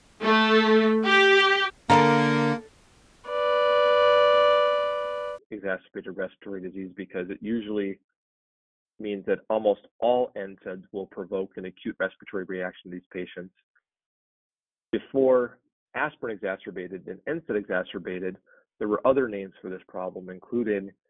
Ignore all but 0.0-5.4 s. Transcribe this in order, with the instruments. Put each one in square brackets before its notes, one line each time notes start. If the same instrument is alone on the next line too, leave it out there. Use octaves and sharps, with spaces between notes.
[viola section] A3
G4
[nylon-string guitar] D3 [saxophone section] A#3 [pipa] A4 F5 A#5
[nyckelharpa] B4 D5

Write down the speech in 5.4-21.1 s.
exacerbated respiratory disease because it usually means that almost all NSAIDs will provoke an acute respiratory reaction in these patients. Before aspirin exacerbated and NSAID exacerbated, there were other names for this problem, including